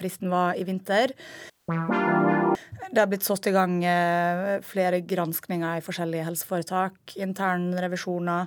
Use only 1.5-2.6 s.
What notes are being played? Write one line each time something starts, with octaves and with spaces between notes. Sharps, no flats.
E3
G3 A#3 D4 F4
E3
G3 A#3 D4 F4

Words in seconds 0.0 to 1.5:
fristen var i vinter.